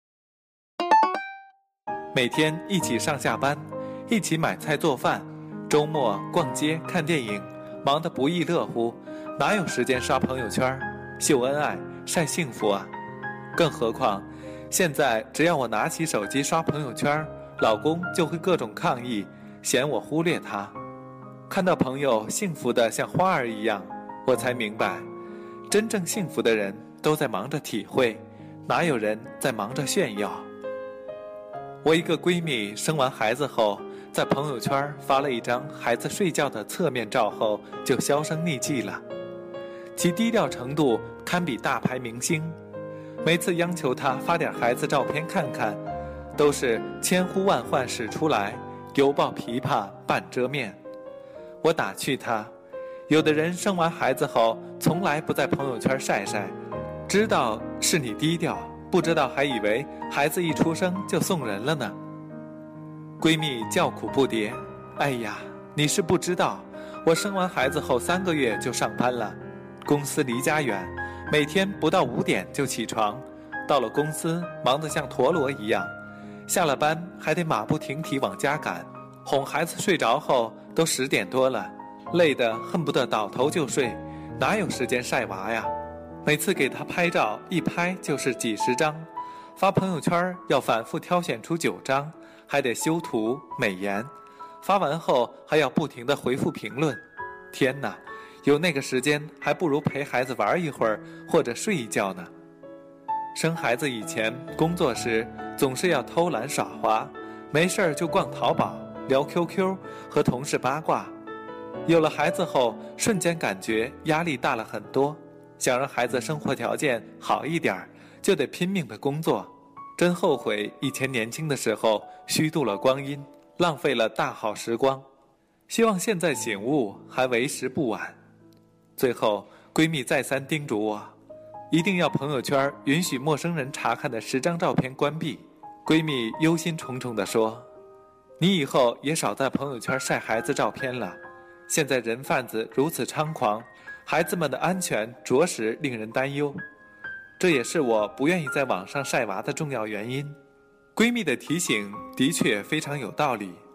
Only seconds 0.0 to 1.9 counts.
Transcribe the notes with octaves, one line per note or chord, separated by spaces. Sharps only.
F4
A5
F#4
G5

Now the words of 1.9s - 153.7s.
每天一起上下班，一起买菜做饭，周末逛街看电影，忙得不亦乐乎，哪有时间刷朋友圈、秀恩爱、晒幸福啊？更何况，现在只要我拿起手机刷朋友圈。”老公就会各种抗议，嫌我忽略他。看到朋友幸福的像花儿一样，我才明白，真正幸福的人都在忙着体会，哪有人在忙着炫耀？我一个闺蜜生完孩子后，在朋友圈发了一张孩子睡觉的侧面照后，就销声匿迹了，其低调程度堪比大牌明星。每次央求他发点孩子照片看看。都是千呼万唤始出来，犹抱琵琶半遮面。我打趣他，有的人生完孩子后从来不在朋友圈晒晒，知道是你低调，不知道还以为孩子一出生就送人了呢。闺蜜叫苦不迭，哎呀，你是不知道，我生完孩子后三个月就上班了，公司离家远，每天不到五点就起床，到了公司忙得像陀螺一样。下了班还得马不停蹄往家赶，哄孩子睡着后都十点多了，累得恨不得倒头就睡，哪有时间晒娃呀？每次给他拍照，一拍就是几十张，发朋友圈要反复挑选出九张，还得修图美颜，发完后还要不停的回复评论。天哪，有那个时间还不如陪孩子玩一会儿或者睡一觉呢。生孩子以前，工作时总是要偷懒耍滑，没事儿就逛淘宝、聊 QQ 和同事八卦。有了孩子后，瞬间感觉压力大了很多，想让孩子生活条件好一点儿，就得拼命的工作。真后悔以前年轻的时候虚度了光阴，浪费了大好时光。希望现在醒悟还为时不晚。最后，闺蜜再三叮嘱我。一定要朋友圈允许陌生人查看的十张照片关闭。闺蜜忧心忡忡地说：“你以后也少在朋友圈晒孩子照片了。现在人贩子如此猖狂，孩子们的安全着实令人担忧。这也是我不愿意在网上晒娃的重要原因。”闺蜜的提醒的确非常有道理，